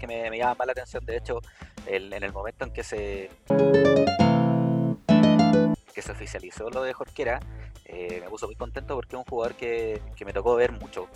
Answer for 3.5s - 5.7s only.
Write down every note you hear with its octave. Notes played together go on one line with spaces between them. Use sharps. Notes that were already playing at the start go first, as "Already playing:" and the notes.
Already playing: C#3 E3 G#3 C#4
G#4
A4
D5
D#5
F5
C3 E3 A3 F5
E3 A3 D4 E5
D#5
F5
B4